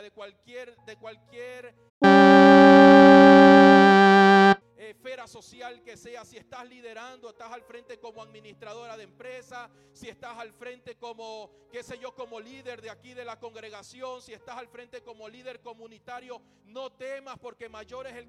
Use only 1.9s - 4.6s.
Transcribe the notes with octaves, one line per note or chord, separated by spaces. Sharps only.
G3 C#4